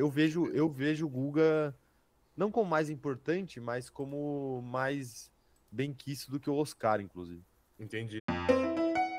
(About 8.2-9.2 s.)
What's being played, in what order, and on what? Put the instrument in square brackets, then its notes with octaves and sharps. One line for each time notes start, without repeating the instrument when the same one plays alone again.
[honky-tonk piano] F2
C4
E4
E4
F#5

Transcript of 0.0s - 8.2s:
eu vejo eu vejo o Guga não como mais importante, mas como mais bem quisto do que o Oscar, inclusive. Entendi,